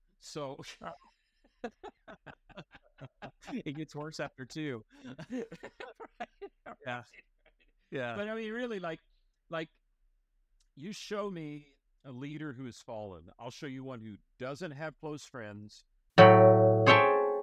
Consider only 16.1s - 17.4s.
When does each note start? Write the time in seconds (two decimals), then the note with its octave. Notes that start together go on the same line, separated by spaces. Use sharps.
16.18 A2 F#3 G5 B5
16.86 G#4 C5 C#5 E5 G5 A5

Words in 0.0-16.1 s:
So oh. it gets worse after two. yeah, yeah. But I mean, really, like, like you show me a leader who has fallen. I'll show you one who doesn't have close friends